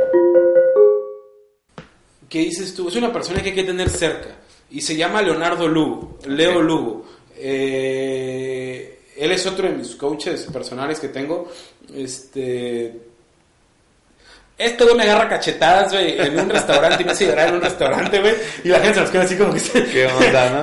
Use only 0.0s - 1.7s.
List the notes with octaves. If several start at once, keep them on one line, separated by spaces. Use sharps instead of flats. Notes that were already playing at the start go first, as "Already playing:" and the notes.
Already playing: C5
F4
C5
C5
G#4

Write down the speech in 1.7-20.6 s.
¿qué dices tú? Es una persona que hay que tener cerca. Y se llama Leonardo Lugo, Leo Lugo. Eh, él es otro de mis coaches personales que tengo. Este. Este güey me agarra cachetadas, güey, en un restaurante y me hace llorar en un restaurante, güey. Y la gente se nos queda así como que... ¿Qué onda, no?